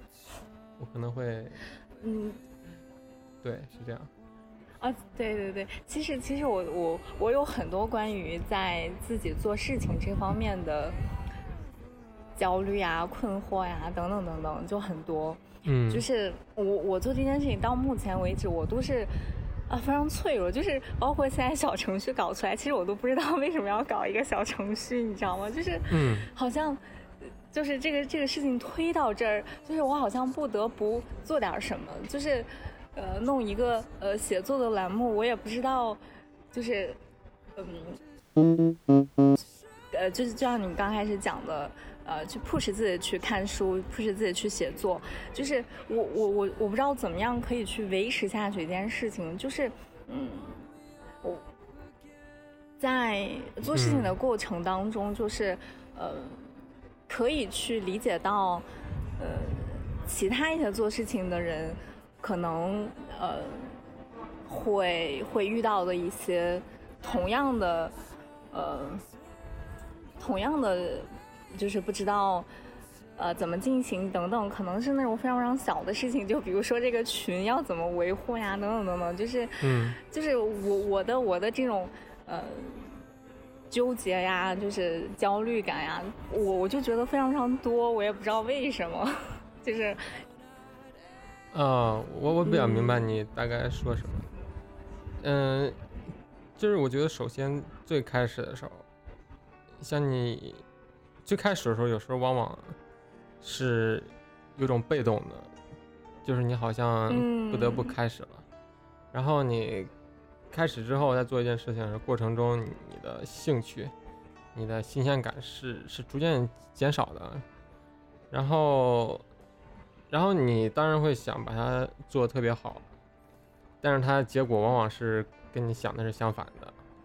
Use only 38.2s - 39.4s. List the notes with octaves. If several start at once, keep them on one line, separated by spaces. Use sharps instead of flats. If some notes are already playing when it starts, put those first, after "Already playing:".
D#3
E3
E3
C#3
C#3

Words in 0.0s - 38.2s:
我可能会嗯。对是这样，啊，对对对，其实其实我我我有很多关于在自己做事情这方面的焦虑啊、困惑呀、等等等等，就很多。嗯，就是我我做这件事情到目前为止，我都是啊非常脆弱，就是包括现在小程序搞出来，其实我都不知道为什么要搞一个小程序，你知道吗？就是嗯好像。就是这个这个事情推到这儿，就是我好像不得不做点什么，就是，呃，弄一个呃写作的栏目，我也不知道，就是，嗯，